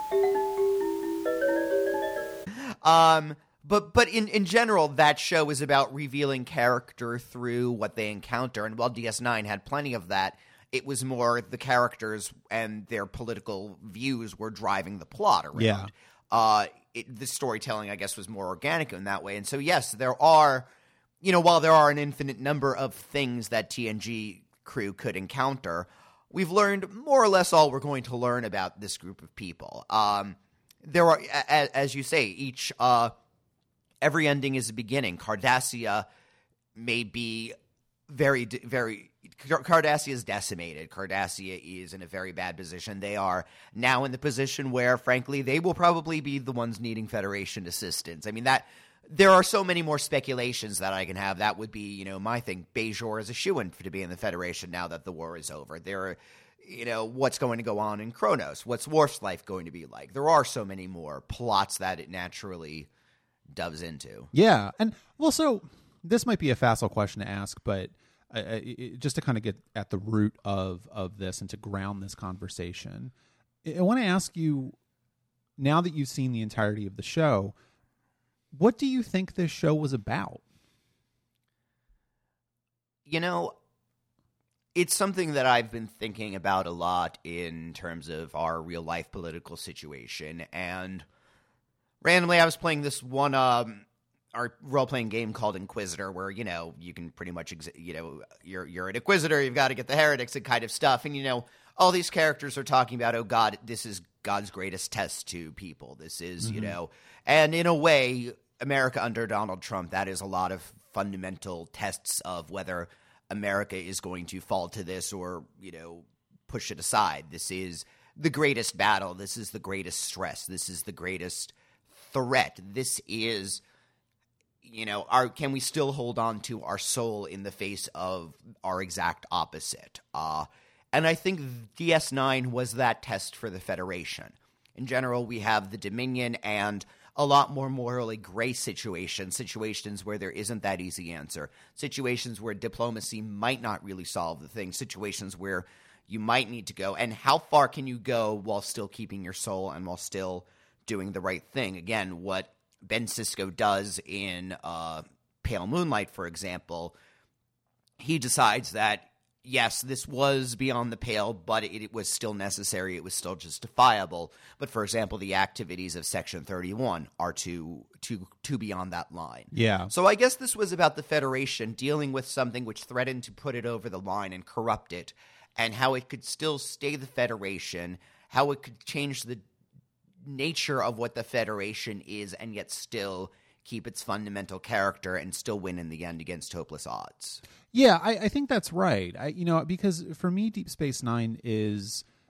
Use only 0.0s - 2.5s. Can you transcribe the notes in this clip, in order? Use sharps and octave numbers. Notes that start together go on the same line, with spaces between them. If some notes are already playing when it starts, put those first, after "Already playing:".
Already playing: D#4
G4 E5
F#5
D#4
G4
E4
E4
B4 D#5
C#5
E4
D5
G4 C#5
D5
D#4
D#5
A#4 D5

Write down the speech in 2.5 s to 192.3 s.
Um, but but in in general, that show is about revealing character through what they encounter, and while DS9 had plenty of that, it was more the characters and their political views were driving the plot around. Yeah. Uh, it, the storytelling, I guess, was more organic in that way, and so yes, there are, you know, while there are an infinite number of things that TNG crew could encounter, we've learned more or less all we're going to learn about this group of people. Um, there are, as you say, each uh, every ending is a beginning. Cardassia may be very, very. Car- Cardassia is decimated. Cardassia is in a very bad position. They are now in the position where, frankly, they will probably be the ones needing Federation assistance. I mean that. There are so many more speculations that I can have. That would be, you know, my thing. Bajor is a shoe in to be in the Federation now that the war is over. There are, you know, what's going to go on in Kronos? What's Worf's life going to be like? There are so many more plots that it naturally doves into. Yeah, and well, so this might be a facile question to ask, but uh, it- just to kind of get at the root of of this and to ground this conversation, I, I want to ask you now that you've seen the entirety of the show, what do you think this show was about? You know, it's something that I've been thinking about a lot in terms of our real life political situation. And randomly, I was playing this one, um, our role playing game called Inquisitor, where you know you can pretty much, ex- you know, you're you're an Inquisitor, you've got to get the heretics and kind of stuff, and you know, all these characters are talking about, oh God, this is God's greatest test to people. This is, you know, and in a way, America under Donald Trump, that is a lot of fundamental tests of whether America is going to fall to this or, you know, push it aside. This is the greatest battle. This is the greatest stress. This is the greatest threat. This is you know, our can we still hold on to our soul in the face of our exact opposite? Uh, and I think DS9 was that test for the Federation. In general, we have the Dominion and a lot more morally gray situations, situations where there isn't that easy answer, situations where diplomacy might not really solve the thing, situations where you might need to go, and how far can you go while still keeping your soul and while still doing the right thing? Again, what Ben Sisko does in uh, Pale Moonlight, for example, he decides that yes, this was beyond the pale, but it, it, was still necessary. It was still justifiable. But for example, the activities of Section 31 are to to to beyond that line. Yeah. So I guess this was about the Federation dealing with something which threatened to put it over the line and corrupt it, and how it could still stay the Federation, how it could change the nature of what the Federation is and yet still keep its fundamental character and still win in the end against hopeless odds. Yeah, I, I think that's right. I, you know, because for me, Deep Space Nine is